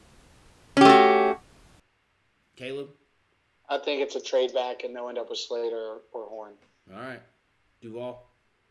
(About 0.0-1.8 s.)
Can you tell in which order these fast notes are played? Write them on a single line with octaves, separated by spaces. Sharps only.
C#4 G4 A3 F#4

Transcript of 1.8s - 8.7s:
Kaleb. I think it's a trade back, and they'll end up with Slater or, or Horn. All right. Duvall.